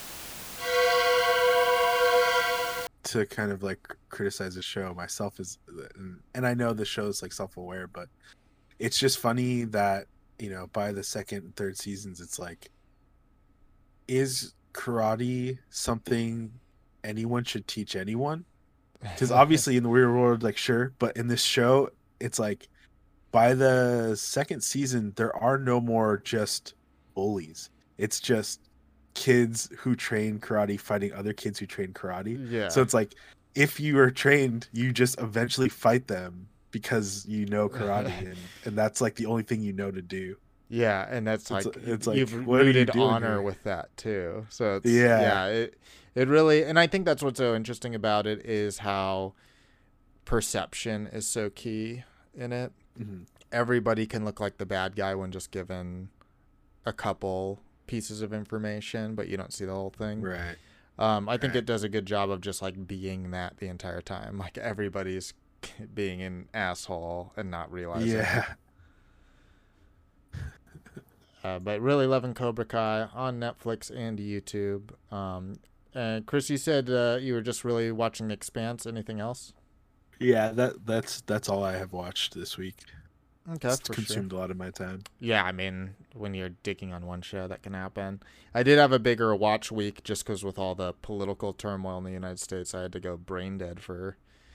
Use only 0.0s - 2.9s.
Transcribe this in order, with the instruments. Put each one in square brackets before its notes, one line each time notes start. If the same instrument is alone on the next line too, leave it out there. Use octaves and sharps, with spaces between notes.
[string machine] B4 F5 B5 C#6 F6 G6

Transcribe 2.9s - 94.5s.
to kind of like criticize the show myself is, and, I know the show's like self aware, but it's just funny that you know by the second and third seasons it's like is karate something anyone should teach anyone? Because obviously in the real world like sure but in this show it's like by the second season there are no more just bullies. It's just kids who train karate fighting other kids who train karate yeah so it's like if you are trained, you just eventually fight them because you know karate, and, and that's like the only thing you know to do. Yeah, and that's It's- like it's like, you've are you rooted honor here? with that too. So it's, Yeah. yeah, it it really, and I think that's what's so interesting about it is how perception is so key in it. Mhm. Everybody can look like the bad guy when just given a couple pieces of information, but you don't see the whole thing. Right. Um, I think Right. it does a good job of just like being that the entire time. Like everybody's being an asshole and not realizing. it. Yeah. Uh, but really loving Cobra Kai on Netflix and YouTube. Um, and Chris, you said uh, you were just really watching The Expanse. Anything else? Yeah. That that's that's all I have watched this week. Okay, It's for sure. consumed a lot of my time. Yeah, I mean, when you're digging on one show, that can happen. I did have a bigger watch week just because with all the political turmoil in the United States, I had to go brain dead for